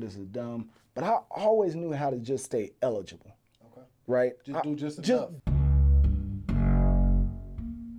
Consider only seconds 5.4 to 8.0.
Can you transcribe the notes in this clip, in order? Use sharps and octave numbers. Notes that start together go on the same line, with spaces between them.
C#2
G2
F#1
A#3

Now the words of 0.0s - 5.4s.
This is dumb. But I always knew how to just stay eligible, Okay. right? Just I- do just ju- enough.